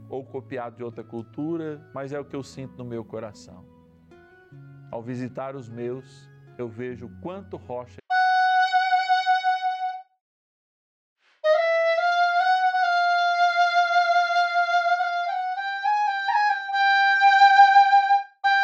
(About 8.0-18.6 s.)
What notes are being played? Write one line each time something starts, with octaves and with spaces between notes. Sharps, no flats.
F#5
D#5
F5
E5
F5
F#5
F#5
F5
F#5
F5
G5
F#5
G5
G#5
G5
A#5
G#5
G5
G5
G5